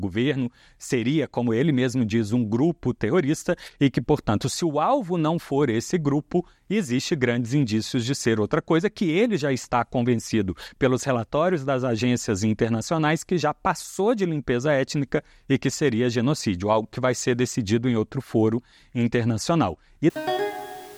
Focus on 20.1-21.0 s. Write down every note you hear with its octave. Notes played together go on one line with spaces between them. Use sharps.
D#4
F#4
G#4